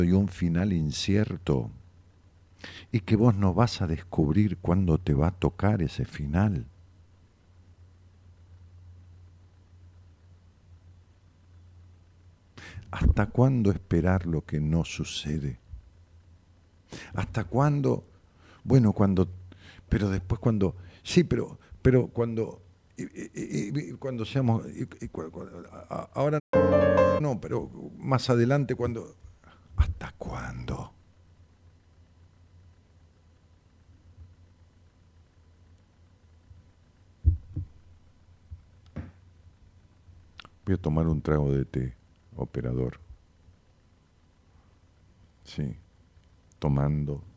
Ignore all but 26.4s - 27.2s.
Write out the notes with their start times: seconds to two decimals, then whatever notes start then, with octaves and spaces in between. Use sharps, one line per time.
26.53 F#1 F#2 D3 C5
26.72 D5
26.81 C#5
26.97 C5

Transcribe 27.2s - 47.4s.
no, pero más adelante cuando, ¿hasta cuándo? Voy a tomar un trago de té, operador. Sí, tomando